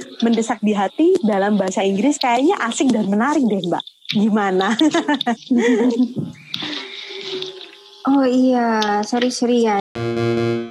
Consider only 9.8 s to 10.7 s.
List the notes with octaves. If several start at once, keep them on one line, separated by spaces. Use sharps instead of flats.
A#2
A#2
A#2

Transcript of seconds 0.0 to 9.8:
mendesak di hati dalam bahasa Inggris kayaknya asik dan menarik deh Mbak. Gimana? oh iya, sorry-sorry ya.